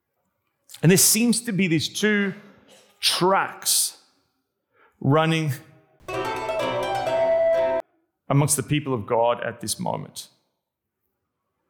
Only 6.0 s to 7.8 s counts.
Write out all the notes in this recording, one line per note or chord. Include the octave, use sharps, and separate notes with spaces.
F#4
F#3 C4 E4 G4
A4
A4
E5
F#3 C4 E4 D5
G5
F#5
F#3 C4 E4 E5
F#3 C4 E4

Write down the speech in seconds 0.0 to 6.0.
And there seems to be these two tracks running